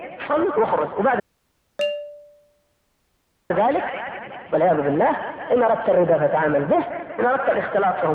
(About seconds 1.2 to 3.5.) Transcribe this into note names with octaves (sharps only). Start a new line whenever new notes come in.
D5 F7